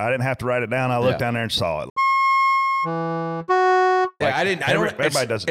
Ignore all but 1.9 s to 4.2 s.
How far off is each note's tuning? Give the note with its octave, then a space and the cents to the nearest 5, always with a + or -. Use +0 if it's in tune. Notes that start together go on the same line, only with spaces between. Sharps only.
C#6 -45
E3 +5
F#4 +0